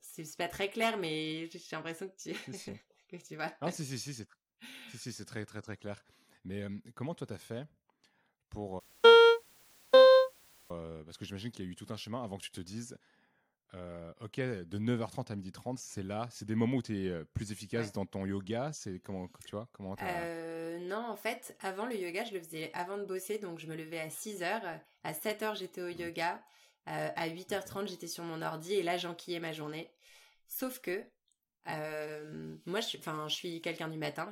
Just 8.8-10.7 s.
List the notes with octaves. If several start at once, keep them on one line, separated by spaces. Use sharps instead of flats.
A#4
C5